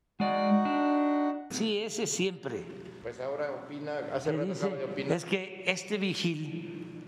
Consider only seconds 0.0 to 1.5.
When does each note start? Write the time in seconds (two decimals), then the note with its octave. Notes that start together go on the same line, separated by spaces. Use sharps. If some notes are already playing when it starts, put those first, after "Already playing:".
0.20 G#3 D#4 F#4 D5 F#5
0.65 D4